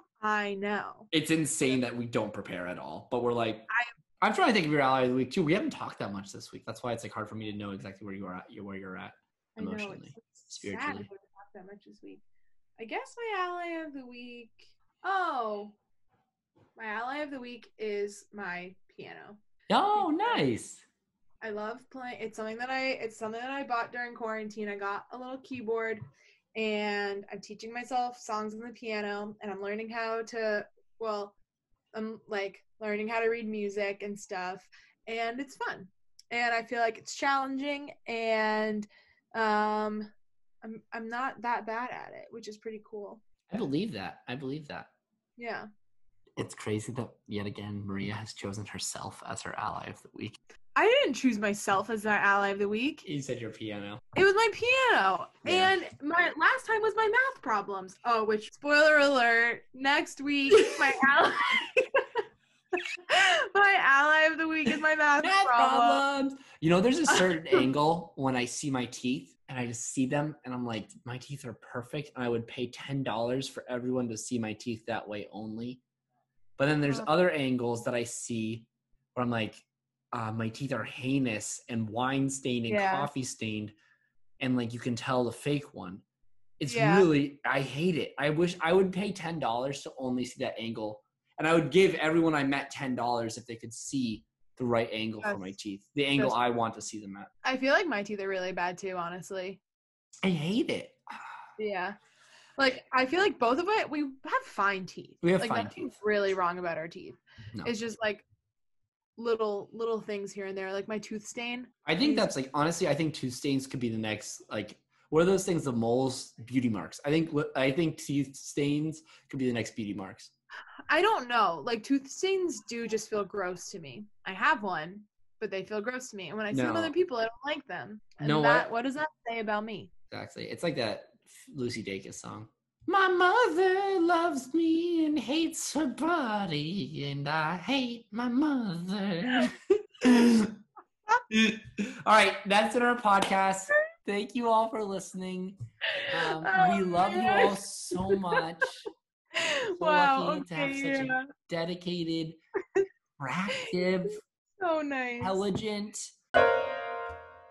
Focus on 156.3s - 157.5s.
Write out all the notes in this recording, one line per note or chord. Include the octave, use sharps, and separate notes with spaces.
A#4 C5 C#5 D#5 F5 F#6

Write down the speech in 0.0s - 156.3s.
I know. It's insane that we don't prepare at all. But we're like, I'm trying to think of your ally of the week too. We haven't talked that much this week. That's why it's like hard for me to know exactly where you are at. Where you're at. I know. Emotionally, It's, spiritually. Sad we haven't talked that much this week. I guess my ally of the week. Oh, my ally of the week is my piano. Oh, nice. I love playing. It's something that I. It's something that I bought during quarantine. I got a little keyboard, and I'm teaching myself songs on the piano, and I'm learning how to. Well, I'm like learning how to read music and stuff, and it's fun. And I feel like it's challenging, and um, I'm I'm not that bad at it, which is pretty cool. I believe that. I believe that. Yeah. It's crazy that yet again Maria has chosen herself as her ally of the week. I didn't choose myself as my ally of the week. You said your piano. It was my piano. Yeah. And my last time was my math problems. Oh, which spoiler alert, next week my ally My ally of the week is my math, Math problem. problems. You know, there's a certain angle when I see my teeth and I just see them and I'm like, my teeth are perfect. And I would pay $10 for everyone to see my teeth that way only. But then there's Oh. other angles that I see where I'm like, uh, my teeth are heinous and wine stained and Yeah. coffee stained. And like you can tell the fake one. It's Yeah. really, I hate it. I wish I would pay $10 to only see that angle. And I would give everyone I met $10 if they could see the right angle for my teeth, the angle I want to see them at. I feel like my teeth are really bad too, honestly. I hate it. Yeah. Like I feel like both of it we have fine teeth. We have like, fine nothing's teeth. Really wrong about our teeth. No. It's just like little little things here and there, like my tooth stain. I think that's like honestly, I think tooth stains could be the next like what are those things? The moles, beauty marks. I think what I think teeth stains could be the next beauty marks. I don't know. Like tooth stains do just feel gross to me. I have one, but they feel gross to me. And when I see them No. other people, I don't like them. And Know that, what? what does that say about me? Exactly. It's like that Lucy Dacus song. My mother loves me and hates her body, and I hate my mother. all right, that's it our podcast. Thank you all for listening. Um, Oh, we love you all so much. wow. lucky to have Okay. such a- yeah. Dedicated, proactive, So nice. intelligent.